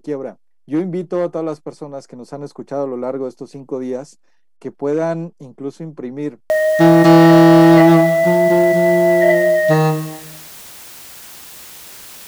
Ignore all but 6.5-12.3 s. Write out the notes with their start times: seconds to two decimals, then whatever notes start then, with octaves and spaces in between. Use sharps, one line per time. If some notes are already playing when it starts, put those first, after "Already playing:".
Already playing: D#5
6.80 E3
7.04 E3
7.28 D#5
7.77 E5
8.25 F3
8.50 F3
8.74 F3
9.21 D#5
9.70 D#3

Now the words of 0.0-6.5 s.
quiebra. Yo invito a todas las personas que nos han escuchado a lo largo de estos cinco días que puedan incluso imprimir.